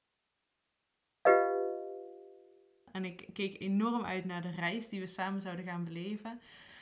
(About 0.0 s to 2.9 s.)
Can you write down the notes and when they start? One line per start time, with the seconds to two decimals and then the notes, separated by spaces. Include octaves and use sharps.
1.25 F4 G4 B4 D#5 F5